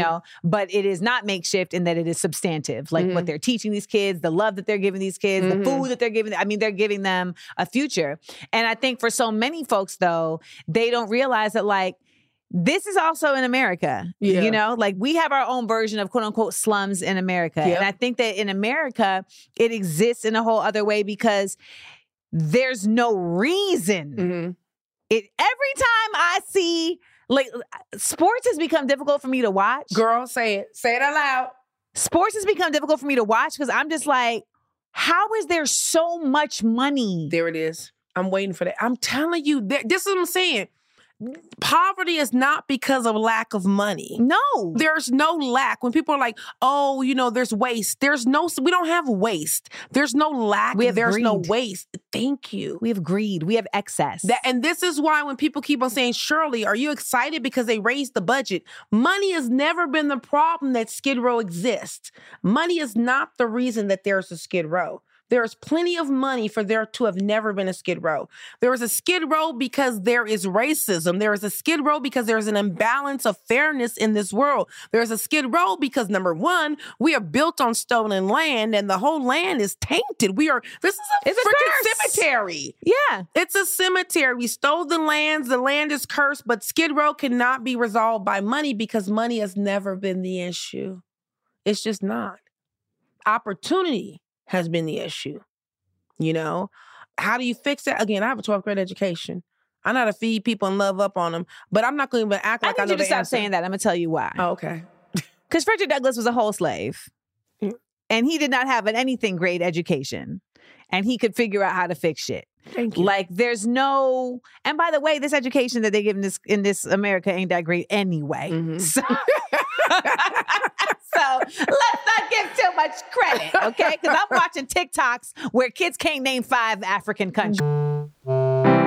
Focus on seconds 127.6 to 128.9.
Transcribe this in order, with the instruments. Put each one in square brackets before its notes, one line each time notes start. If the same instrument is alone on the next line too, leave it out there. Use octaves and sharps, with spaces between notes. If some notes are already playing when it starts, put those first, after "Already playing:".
Already playing: [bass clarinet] D3
C3
[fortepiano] E3 G3 C4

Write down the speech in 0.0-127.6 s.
know, but it is not makeshift in that it is substantive. Like what Mhm. they're teaching these kids, the love that they're giving these kids, the food that they're giving. I mean, they're giving them a future. And I think for so many folks though, they don't realize that like this is also in America. Yeah. You know, like we have our own version of quote unquote slums in America. Yep. And I think that in America, it exists in a whole other way because there's no reason. Mhm. It every time I see like sports has become difficult for me to watch. Girl, say it. Say it out loud. Sports has become difficult for me to watch because I'm just like, how is there so much money? There it is. I'm waiting for that. I'm telling you, th- this is what I'm saying. Poverty is not because of lack of money. no. There's no lack. When people are like, "Oh, you know, there's waste." There's no. We don't have waste. There's no lack. We have there's no waste. Thank you. we have greed. We have excess. That, and this is why when people keep on saying, Shirley, are you excited because they raised the budget? Money has never been the problem that Skid Row exists. Money is not the reason that there's a Skid Row. There is plenty of money for there to have never been a Skid Row. There is a Skid Row because there is racism. There is a Skid Row because there's an imbalance of fairness in this world. There's a Skid Row because number one, we are built on stolen land and the whole land is tainted. We are, this is a It's freaking cemetery. yeah. It's a cemetery. We stole the lands. The land is cursed, but Skid Row cannot be resolved by money because money has never been the issue. It's just not. Opportunity has been the issue. You know, how do you fix that? Again, I have a 12th grade education. I know how to feed people and love up on them, but I'm not going to even act like I, need know you to stop answer. saying that. I'm gonna tell you why. Oh, okay. Because Frederick Douglass was a whole slave. Mm. And he did not have an anything great education. And he could figure out how to fix shit. Thank you. Like there's no and by the way, this education that they give in this in this America ain't that great anyway. Mhm. So, so let's not give too much credit, okay? Because I'm watching TikToks where kids can't name five African countries.